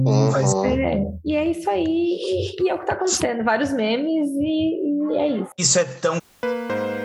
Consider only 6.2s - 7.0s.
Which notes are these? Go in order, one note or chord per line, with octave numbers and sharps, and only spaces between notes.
A#3 B4
G#2 C5